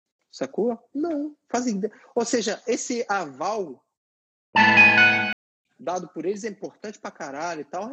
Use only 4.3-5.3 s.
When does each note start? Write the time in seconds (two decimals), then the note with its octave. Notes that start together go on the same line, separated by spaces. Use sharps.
4.55 A2 G#3 B3 A5
4.77 G#5
4.98 F#5